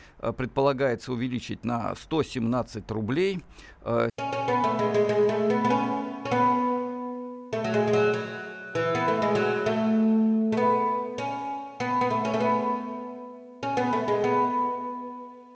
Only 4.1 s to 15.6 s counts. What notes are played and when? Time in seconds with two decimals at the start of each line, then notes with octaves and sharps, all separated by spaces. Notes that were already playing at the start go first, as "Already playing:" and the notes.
4.18 C#4
4.33 C#4
4.48 B3
4.64 A3
4.79 G#3
4.94 G#3
5.09 G#3
5.29 A3
5.50 B3
5.65 B3
5.70 C#4
6.25 C#4
6.31 B3
7.53 A3
7.64 F#3
7.74 G#3
7.87 G#3
7.93 F#3
8.14 F#3
8.75 E3
8.95 B3
9.08 A3
9.22 G#3
9.35 F#3
9.66 A3
10.52 A3
10.57 B3
11.18 C#4
11.80 B3
12.01 B3
12.11 A3
12.25 C#4
12.34 A3
12.40 B3
13.63 C#4
13.77 B3
13.93 A3
14.08 G#3
14.24 B3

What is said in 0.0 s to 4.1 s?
э, предполагается увеличить на 117 рублей, э,